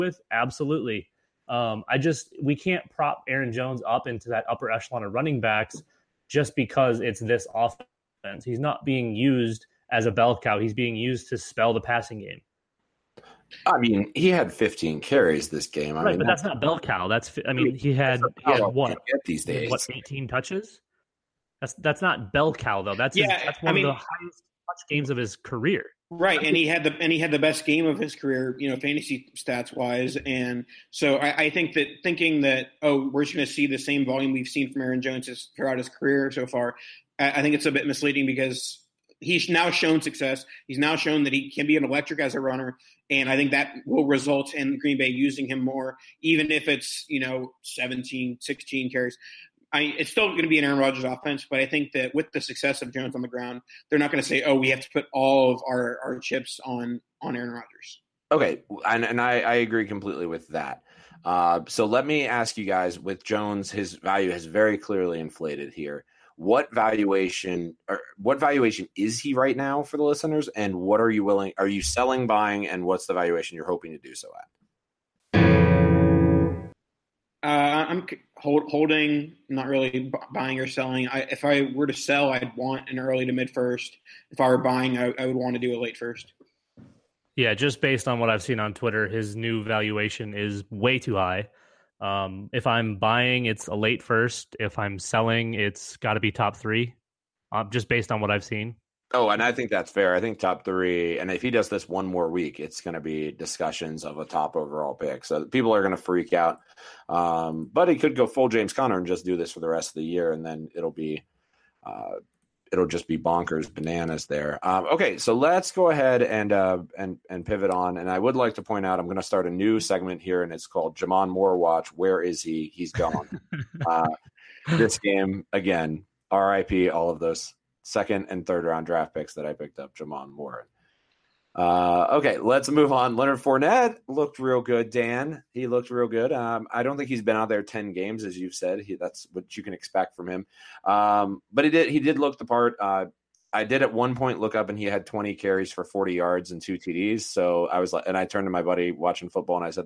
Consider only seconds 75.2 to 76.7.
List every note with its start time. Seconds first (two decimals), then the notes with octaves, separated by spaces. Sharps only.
75.33 F2 A2 C#3 E3